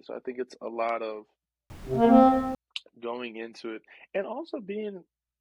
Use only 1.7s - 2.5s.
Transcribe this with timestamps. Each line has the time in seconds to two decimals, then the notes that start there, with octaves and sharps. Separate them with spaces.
1.87 C3
1.97 A#3
2.06 C4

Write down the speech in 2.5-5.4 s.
going into it and also being